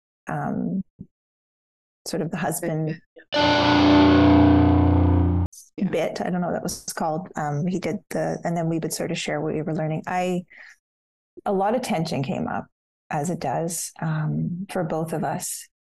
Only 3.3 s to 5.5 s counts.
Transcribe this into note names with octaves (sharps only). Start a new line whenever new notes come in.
F2 D4 D5